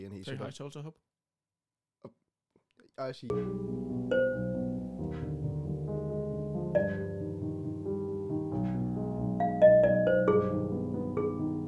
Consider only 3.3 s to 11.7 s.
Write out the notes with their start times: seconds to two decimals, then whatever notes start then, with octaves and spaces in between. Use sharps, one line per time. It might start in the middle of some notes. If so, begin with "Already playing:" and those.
Already playing: B1 G#4
3.45 G3
3.68 B2
3.90 B2
4.11 B2 C5
4.33 B1
4.55 B2
4.77 B2
4.99 D#2
5.22 D3
5.44 D3
5.65 D#2
5.88 G#3
6.10 G#3
6.31 D3
6.54 F3
6.75 G2 D5
6.98 G3
7.20 D#3
7.41 D#3
7.64 D#3
7.85 G3
8.08 G3
8.29 D#3
8.52 B1
8.74 B2
8.96 G#3
9.17 B1
9.40 G#3 F5
9.62 B1 D#5
9.84 B1 D5
10.07 B1 C5
10.28 G2 G#4
10.51 D#3
10.72 B3
10.94 B3
11.16 D#3 G#4
11.39 D#3